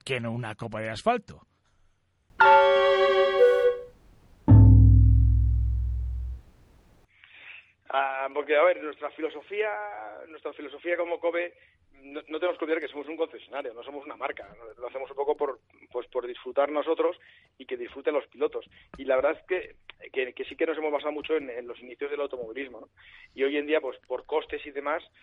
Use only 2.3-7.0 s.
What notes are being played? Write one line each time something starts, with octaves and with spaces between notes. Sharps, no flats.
G4 C#5 A5 F6
B4
B1 G#2 C4 D4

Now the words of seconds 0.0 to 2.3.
qué no una copa de asfalto?